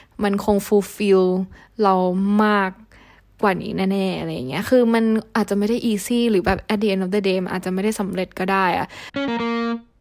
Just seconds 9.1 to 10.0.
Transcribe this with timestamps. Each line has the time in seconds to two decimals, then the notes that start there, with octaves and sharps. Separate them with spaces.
9.16 C#4
9.28 A#3
9.40 A#3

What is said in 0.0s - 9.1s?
มันคง fulfill เรามากกว่านี้แน่ๆ อะไรเงี้ย คือมัน อาจจะไม่ได้ easy หรือแบบ at the end of the day มันอาจจะไม่ได้สำเร็จก็ได้อะ